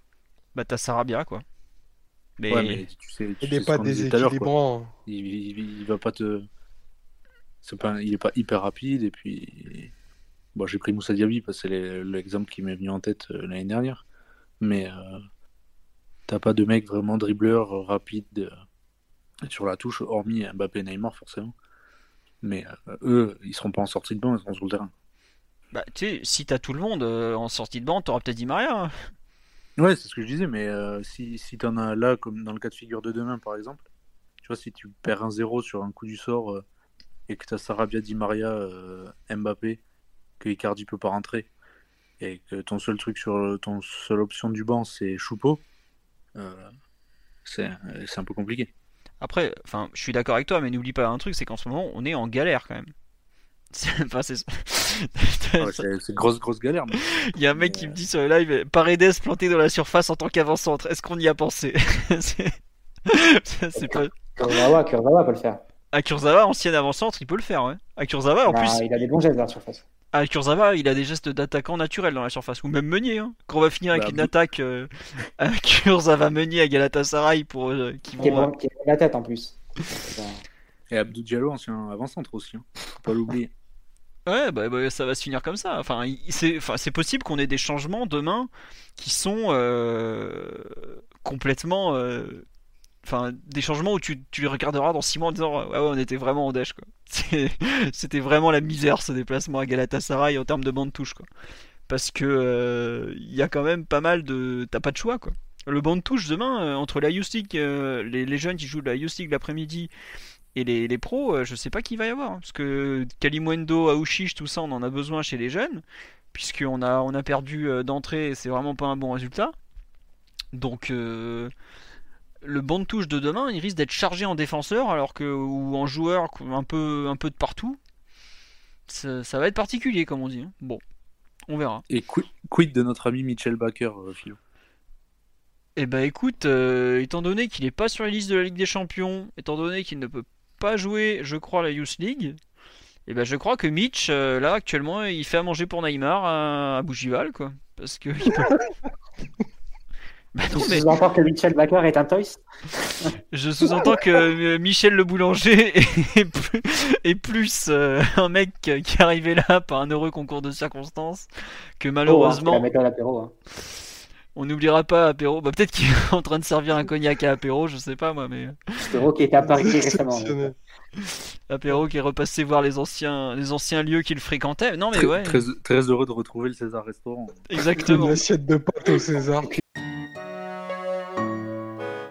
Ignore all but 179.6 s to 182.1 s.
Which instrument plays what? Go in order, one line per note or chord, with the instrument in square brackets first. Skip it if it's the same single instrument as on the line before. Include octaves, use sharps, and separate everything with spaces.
[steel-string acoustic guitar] D#2 D3 D4 [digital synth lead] A#6
[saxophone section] F#3 [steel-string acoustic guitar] D#5
[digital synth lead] C#5
[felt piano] A2 C#6 A#6
[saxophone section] C#3 G#3 B3